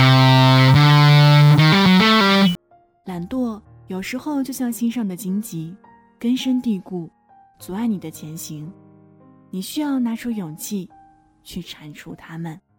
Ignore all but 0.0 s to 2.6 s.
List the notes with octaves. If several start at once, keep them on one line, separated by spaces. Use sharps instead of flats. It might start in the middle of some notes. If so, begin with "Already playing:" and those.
Already playing: C3
D3
D#3
G3
F#3
A3
G3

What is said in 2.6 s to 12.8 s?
懒惰有时候就像心上的荆棘，根深蒂固，阻碍你的前行。你需要拿出勇气去铲除它们。